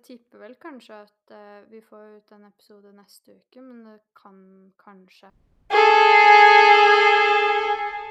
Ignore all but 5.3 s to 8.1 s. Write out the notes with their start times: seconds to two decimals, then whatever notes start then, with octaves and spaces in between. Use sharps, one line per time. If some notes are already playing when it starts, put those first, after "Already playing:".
5.71 G#4 A4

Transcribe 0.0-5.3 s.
tipper vel kanskje at eh, vi får ut en episode neste uke, men det kan kanskje